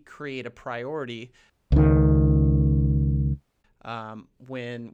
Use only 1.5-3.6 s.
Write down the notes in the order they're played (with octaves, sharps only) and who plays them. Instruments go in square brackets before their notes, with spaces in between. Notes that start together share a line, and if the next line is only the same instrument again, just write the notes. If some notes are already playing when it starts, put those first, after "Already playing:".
[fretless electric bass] C#2 D#3